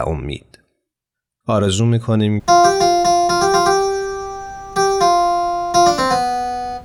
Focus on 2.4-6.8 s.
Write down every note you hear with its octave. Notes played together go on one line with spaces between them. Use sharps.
F4
G4
F4
F4
F4
G4
F4
G4
G4
F4
F4
D4
C4
B3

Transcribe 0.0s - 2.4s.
امید. آرزو می‌کنیم